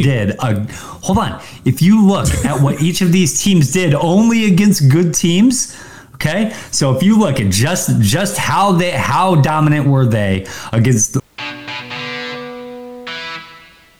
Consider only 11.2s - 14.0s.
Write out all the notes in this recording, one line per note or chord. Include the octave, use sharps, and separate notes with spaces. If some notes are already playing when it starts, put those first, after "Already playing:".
B2 D4
B2
B3
B2
D3
E3